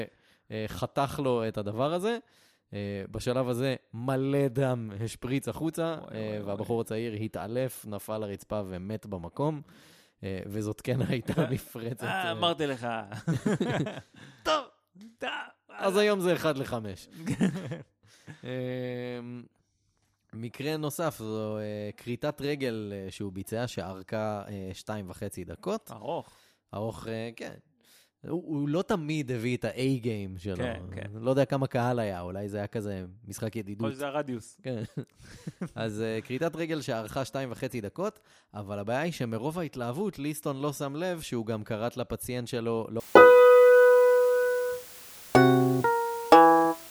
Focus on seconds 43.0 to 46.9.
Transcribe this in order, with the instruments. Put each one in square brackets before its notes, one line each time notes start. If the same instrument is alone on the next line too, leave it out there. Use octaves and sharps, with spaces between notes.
[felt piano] B4 D#6
[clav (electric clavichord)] C3 F#4 [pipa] F#5
[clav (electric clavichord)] A#4
[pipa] E3